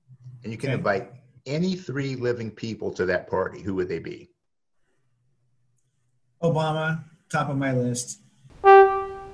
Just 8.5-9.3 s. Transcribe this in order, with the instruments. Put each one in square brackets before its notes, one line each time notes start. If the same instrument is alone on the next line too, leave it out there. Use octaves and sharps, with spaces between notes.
[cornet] G4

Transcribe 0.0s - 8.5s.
and you can Okay. invite any three living people to that party. Who would they be? Obama, top of my list.